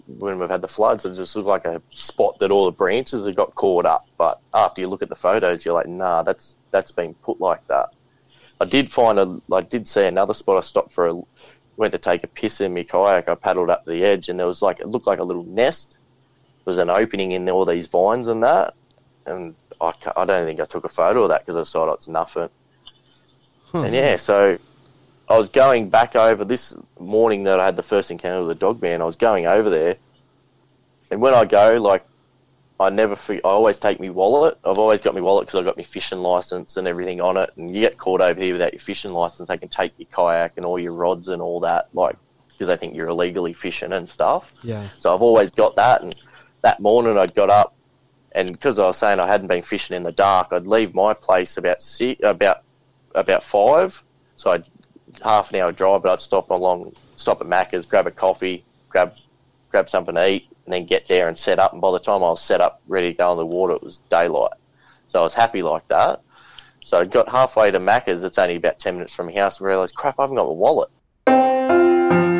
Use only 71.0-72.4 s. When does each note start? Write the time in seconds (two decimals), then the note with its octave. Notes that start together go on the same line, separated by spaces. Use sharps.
71.27 C4
71.69 F4
72.10 F3